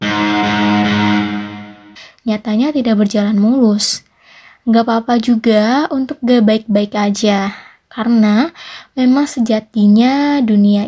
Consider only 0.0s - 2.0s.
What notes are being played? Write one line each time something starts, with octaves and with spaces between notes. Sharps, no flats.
G#2
G#2
G#2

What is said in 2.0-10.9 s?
nyatanya tidak berjalan mulus. Nggak apa-apa juga untuk gak baik-baik aja. Karena memang sejatinya dunia